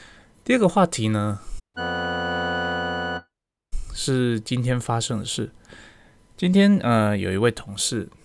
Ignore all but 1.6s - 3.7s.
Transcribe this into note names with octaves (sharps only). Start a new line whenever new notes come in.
F2 B3 F#6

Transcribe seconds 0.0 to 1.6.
第二个话题呢，